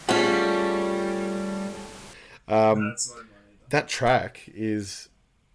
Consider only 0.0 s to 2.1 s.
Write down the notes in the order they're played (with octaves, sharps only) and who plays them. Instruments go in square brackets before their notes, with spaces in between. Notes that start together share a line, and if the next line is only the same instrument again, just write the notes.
[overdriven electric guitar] G3 [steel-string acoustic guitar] A3 C#4 [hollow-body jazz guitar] F4 G#4 F#5